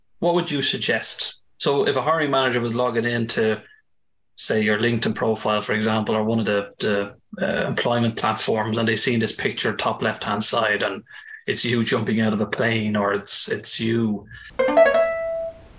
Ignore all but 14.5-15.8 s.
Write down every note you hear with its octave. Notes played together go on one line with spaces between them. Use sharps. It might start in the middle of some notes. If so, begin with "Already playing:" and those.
C5
D4
E5
C#5
E5